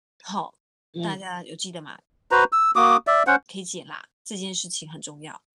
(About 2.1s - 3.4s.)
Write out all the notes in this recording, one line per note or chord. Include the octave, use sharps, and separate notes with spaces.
F#4 B4 C5 A#5
E6
A#3 F#4 D6 D#6
D5 E5
C#4 C5 F#5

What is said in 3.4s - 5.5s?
可以解辣这件事情很重要。